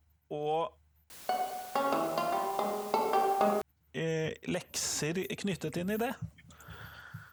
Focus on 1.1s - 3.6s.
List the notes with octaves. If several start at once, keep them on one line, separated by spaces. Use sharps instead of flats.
F#5
C#4
E3
F4
G3
G#3
A4
G4
G#3